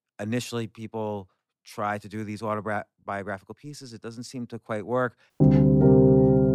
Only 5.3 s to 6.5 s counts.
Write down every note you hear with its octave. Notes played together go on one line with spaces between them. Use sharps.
D2 C3 G3 C4
C3 G3 C4 A#4